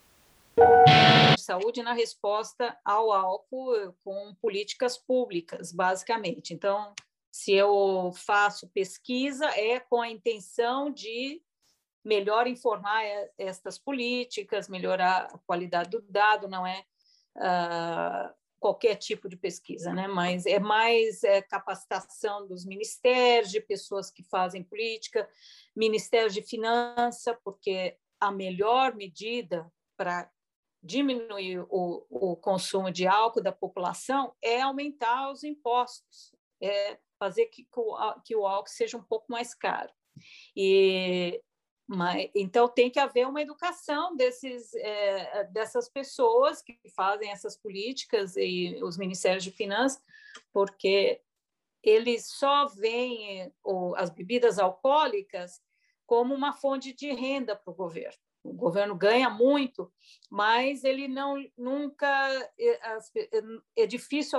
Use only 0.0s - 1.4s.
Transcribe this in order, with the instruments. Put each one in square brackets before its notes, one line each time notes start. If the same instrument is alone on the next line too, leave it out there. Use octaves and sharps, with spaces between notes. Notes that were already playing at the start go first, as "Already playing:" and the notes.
[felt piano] A#4 F#5
[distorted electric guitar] D#2 A3